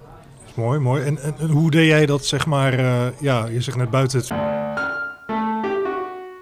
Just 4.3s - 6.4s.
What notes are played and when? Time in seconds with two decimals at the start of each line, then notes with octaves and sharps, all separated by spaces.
4.31 D2
4.77 F6
5.29 A3
5.63 G4
5.85 F#4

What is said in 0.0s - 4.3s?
Mooi, mooi. En, en, hoe deed jij dat, zeg maar, uh, ja, je zegt net buiten het